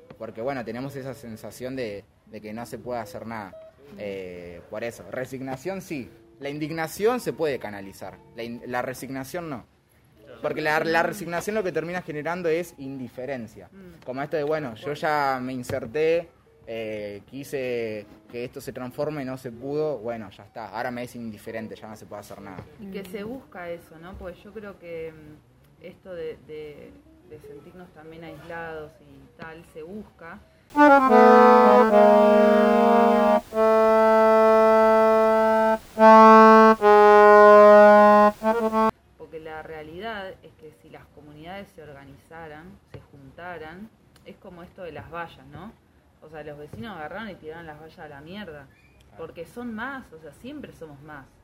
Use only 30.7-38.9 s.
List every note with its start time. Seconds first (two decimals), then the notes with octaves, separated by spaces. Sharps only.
30.77 D4
30.87 C#4
30.97 C4
31.08 A3 B3
31.63 G#3
31.76 A3
31.89 G#3 A#3
33.53 A3
35.98 A3
36.81 G#3
38.44 A3
38.52 A#3
38.59 A3
38.71 A3